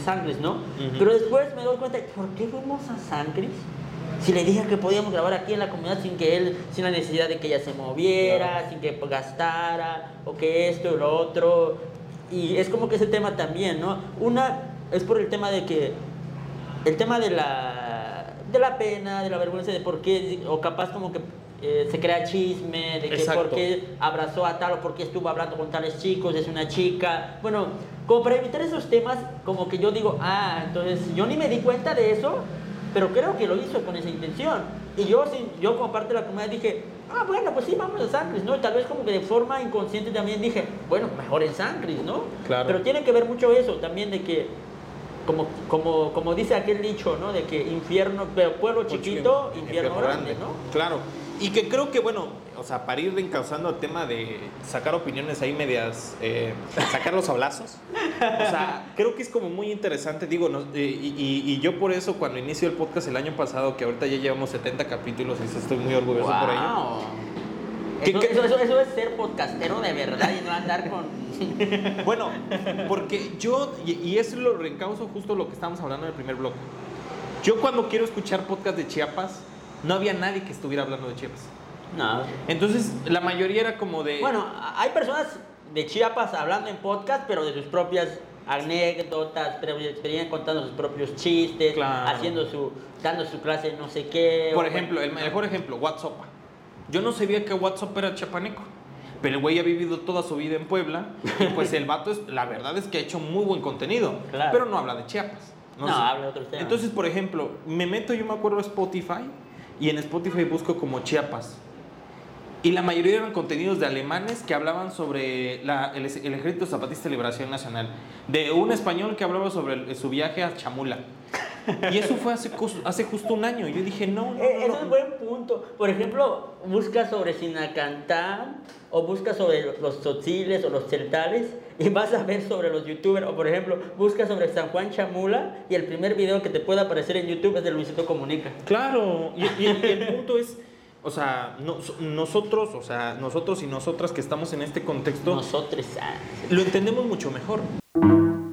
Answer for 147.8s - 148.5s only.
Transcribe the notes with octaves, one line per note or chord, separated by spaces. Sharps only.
E3
G#2
E3